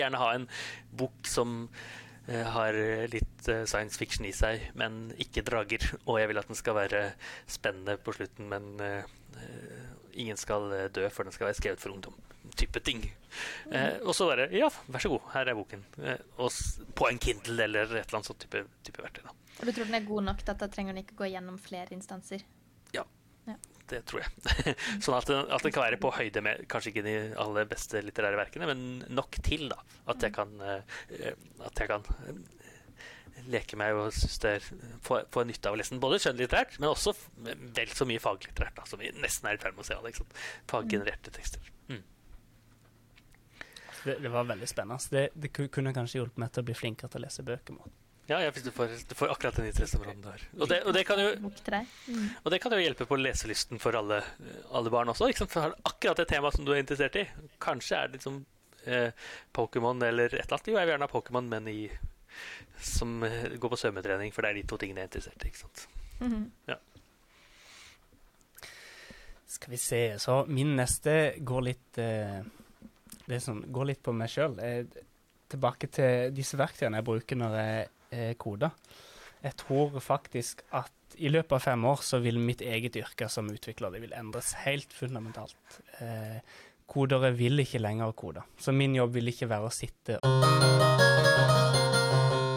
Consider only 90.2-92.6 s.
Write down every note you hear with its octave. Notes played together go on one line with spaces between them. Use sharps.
C3
D#3 D#5
C3 F5
C3 D#5
A#3 C#5
D#3
C#5
C3
D#5
A#3
C3 F5
A#3 F5
C3
C3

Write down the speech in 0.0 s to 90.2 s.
gjerne ha en bok som har litt eh, science fiction i seg, men ikke drager. Og jeg vil at den skal være spennende på slutten, men eh, eh, ingen skal eh, dø før den skal være skrevet for ungdom. Type ting. Eh, og så bare Ja, vær så god, her er boken. Uh, og på en Kindle eller et eller annet sånt type, type verktøy. da. Og du tror den er god nok til at da trenger den ikke gå gjennom flere instanser? Ja, det tror jeg. sånn at det at det kan være på høyde med kanskje ikke de aller beste litterære verkene, men nok til da, at jeg kan, eh, at jeg kan eh, leke meg og synes det er, få, få nytte av å lese den. Både skjønnlitterært, men også vel så mye faglitterært, da, som vi nesten er i ferd med å se. Sant? Faggenererte tekster. Mm. Det, det var veldig spennende. Det, det kunne kanskje hjulpet meg til å bli flinkere til å lese bøker. Med. Ja, jeg du får, du får akkurat den interesseområden du har. Og det, og, det kan jo. Mm. og det kan jo hjelpe på leselysten for alle, alle barn også. Ikke sant? For har du akkurat det temaet som du er interessert i. Kanskje er det liksom eh, Pokémon eller et eller annet. Jo, jeg vil gjerne ha Pokémon, men i, som eh, går på svømmetrening, for det er de to tingene jeg er interessert i. ikke sant? Ja. Skal vi se, så min neste går litt eh, Det er sånn, går litt på meg sjøl. Tilbake til disse verktøyene jeg bruker når jeg eh, koder. Jeg tror faktisk at i løpet av fem år så vil mitt eget yrke som utvikler det vil endres helt fundamentalt. Eh, kodere vil ikke lenger kode. Så min jobb vil ikke være å sitte